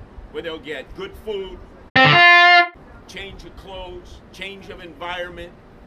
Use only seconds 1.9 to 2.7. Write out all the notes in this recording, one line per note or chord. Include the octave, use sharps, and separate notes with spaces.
C4
D3
F4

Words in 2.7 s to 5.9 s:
change of clothes, change of environment,